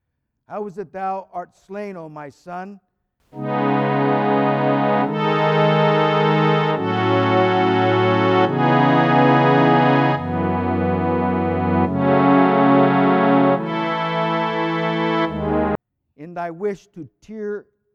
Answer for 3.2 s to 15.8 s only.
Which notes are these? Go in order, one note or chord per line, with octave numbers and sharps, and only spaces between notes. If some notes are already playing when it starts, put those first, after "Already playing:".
C#3 G#3 B3 D#4
D#3 G#3 D#4 A4
A2 F#3 C#4 F#4 A4
C#3 E3 B3 D#4 G#4
F#2 E3 B3
C#3 F#3 A3 C#4
E3 A3 E4 A4
D#2 D#3 G#3